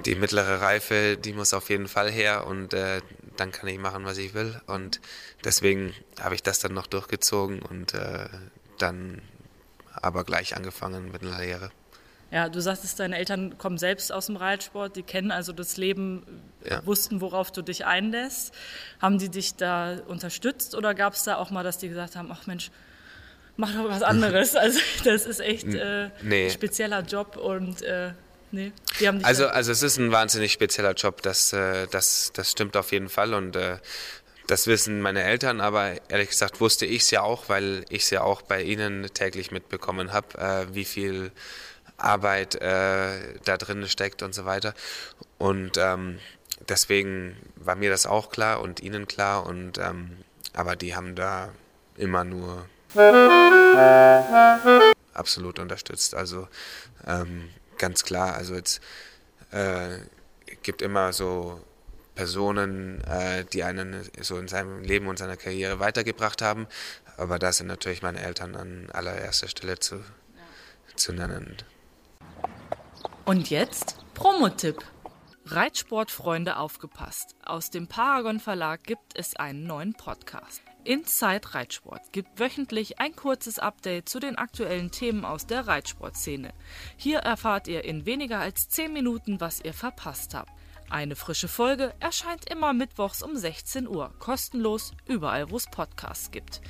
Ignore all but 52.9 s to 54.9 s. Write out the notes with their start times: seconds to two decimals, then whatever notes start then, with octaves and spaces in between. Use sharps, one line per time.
52.98 G#3
53.12 B3
53.28 F4
53.51 F#4
53.76 C3
54.30 A#3
54.65 B3
54.79 A4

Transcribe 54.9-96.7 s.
absolut unterstützt. Also ähm, ganz klar. Also jetzt äh, gibt immer so Personen, äh, die einen so in seinem Leben und seiner Karriere weitergebracht haben. Aber da sind natürlich meine Eltern an allererster Stelle zu, ja. zu nennen. Und jetzt Promotipp. Reitsportfreunde aufgepasst. Aus dem Paragon Verlag gibt es einen neuen Podcast. Inside Reitsport gibt wöchentlich ein kurzes Update zu den aktuellen Themen aus der Reitsportszene. Hier erfahrt ihr in weniger als 10 Minuten, was ihr verpasst habt. Eine frische Folge erscheint immer mittwochs um 16 Uhr, kostenlos überall, wo es Podcasts gibt.